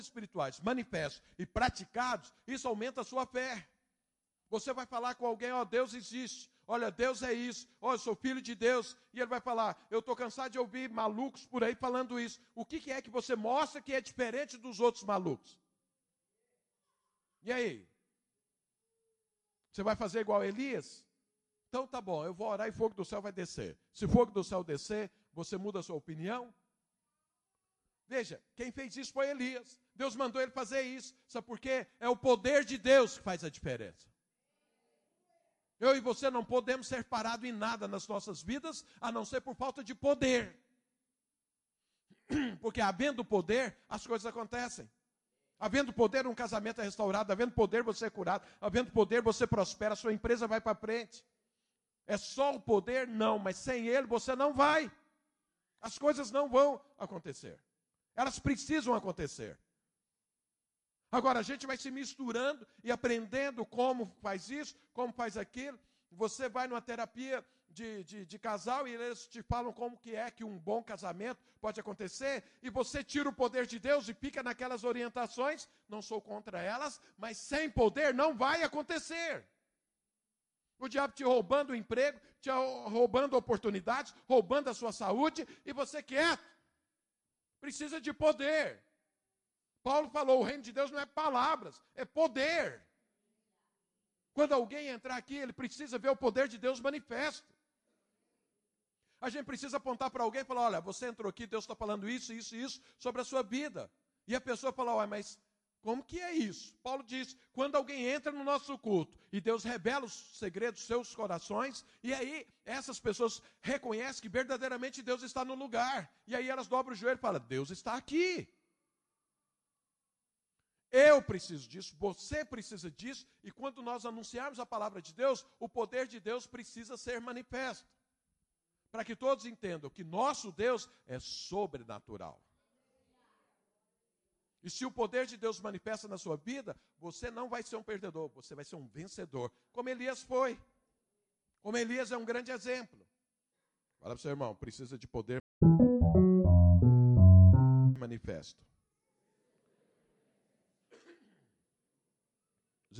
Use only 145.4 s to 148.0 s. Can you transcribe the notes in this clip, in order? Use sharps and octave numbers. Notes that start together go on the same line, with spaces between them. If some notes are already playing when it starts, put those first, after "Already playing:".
E3
B3
E2
F#3
F2
B2
F#2
C3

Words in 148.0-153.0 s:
manifesto. Os